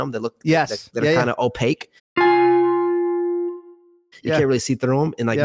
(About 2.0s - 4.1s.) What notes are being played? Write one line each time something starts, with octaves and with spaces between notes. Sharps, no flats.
F4 G#5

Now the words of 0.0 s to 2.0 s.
them that look Yes. that, that Yeah, are kind of opaque.